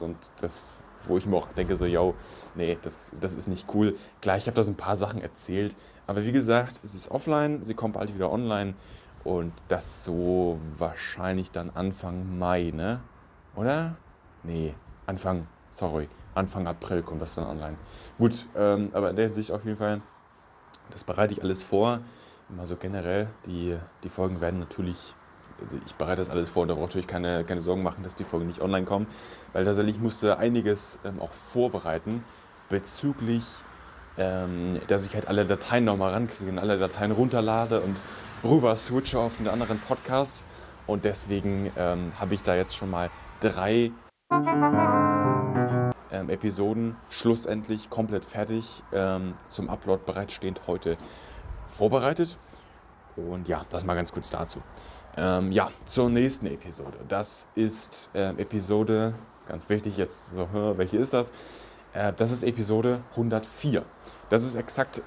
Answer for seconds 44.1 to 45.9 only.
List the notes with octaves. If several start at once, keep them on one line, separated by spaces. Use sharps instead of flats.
D3 F4
E4
D3
D4
G#2
E4
B3
D3 C4
C3
B2
B2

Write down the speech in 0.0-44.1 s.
und das wo ich mir auch denke, so, yo, nee, das, das ist nicht cool. Klar, ich habe da so ein paar Sachen erzählt, aber wie gesagt, es ist offline, sie kommt bald wieder online und das so wahrscheinlich dann Anfang Mai, ne? Oder? Nee, Anfang, sorry, Anfang April kommt das dann online. Gut, ähm, aber in der Hinsicht auf jeden Fall, das bereite ich alles vor. Mal so generell, die, die Folgen werden natürlich also ich bereite das alles vor und da braucht euch keine, keine Sorgen machen, dass die Folgen nicht online kommen, weil tatsächlich musste einiges ähm, auch vorbereiten bezüglich, ähm, dass ich halt alle Dateien nochmal rankriege und alle Dateien runterlade und rüber switche auf einen anderen Podcast. Und deswegen ähm, habe ich da jetzt schon mal drei